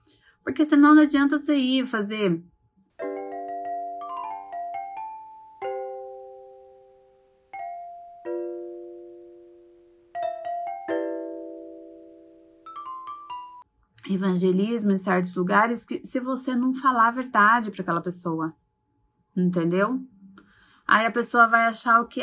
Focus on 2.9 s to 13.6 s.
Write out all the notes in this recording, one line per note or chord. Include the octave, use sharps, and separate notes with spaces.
D4 G4 B4 D5 E5
G5
F5
F5
F5
D6
C6
B5
A5
G5
F5
G5
A5
G4 C5 G5
G5
F5
F4 B4 D5
F5
E5
F5
G5
E4 G4 B4 D5 E5
E6
D6
C6
D6
B5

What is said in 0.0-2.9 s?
Porque senão não adianta você ir fazer